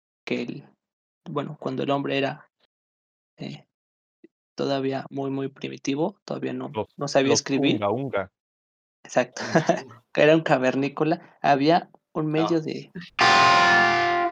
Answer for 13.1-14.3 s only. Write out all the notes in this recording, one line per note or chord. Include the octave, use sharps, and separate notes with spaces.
F4 G4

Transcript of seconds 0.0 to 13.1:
que el, bueno, cuando el hombre era eh, todavía muy, muy primitivo, todavía no, no sabía escribir. Unga, unga. Exacto, era un cavernícola, había un medio de,